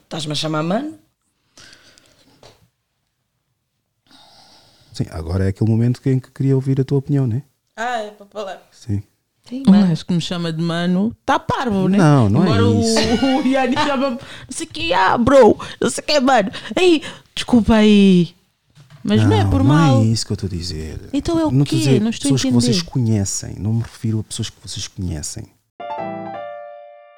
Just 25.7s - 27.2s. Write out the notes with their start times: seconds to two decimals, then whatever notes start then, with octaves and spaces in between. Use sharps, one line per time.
25.80 D5 F5
25.90 A5
25.98 A2 E3 G3 E5 G5
26.26 G5
26.34 D5 F5